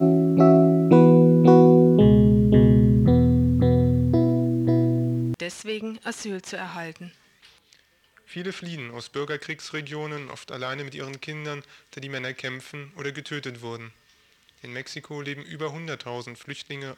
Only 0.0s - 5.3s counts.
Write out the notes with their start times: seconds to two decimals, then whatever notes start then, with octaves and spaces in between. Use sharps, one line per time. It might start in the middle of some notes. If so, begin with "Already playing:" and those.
Already playing: E3 C#4 F#4 E5
0.37 E3 C#4 F#4 E5
0.91 E3 B3 F#4 B4
1.44 E3 B3 F#4 B4
1.99 C#2 B2 G#3
2.52 C#2 B2 G#3
3.05 E2 B2 B3
3.60 E2 B2 B3
4.13 B2 B3 E4
4.67 B2 B3 E4